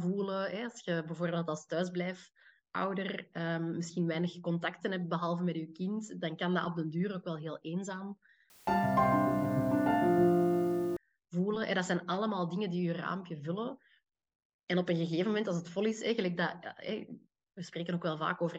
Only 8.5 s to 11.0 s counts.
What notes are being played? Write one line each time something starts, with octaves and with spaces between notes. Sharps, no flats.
G3 F5 A5
C3
C3 G5 C6
D4
G3
C3
C3
D4
A3 F5 A5
F3
F3